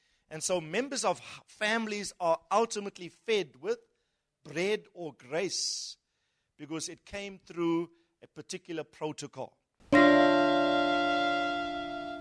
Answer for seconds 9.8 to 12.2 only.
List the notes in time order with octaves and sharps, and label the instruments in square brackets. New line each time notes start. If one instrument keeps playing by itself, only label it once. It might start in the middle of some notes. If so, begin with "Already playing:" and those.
[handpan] D4 F4 [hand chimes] C#5 C6 A#6 [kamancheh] E5 F5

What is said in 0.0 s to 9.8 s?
And so members of families are ultimately fed with bread or grace because it came through a particular protocol.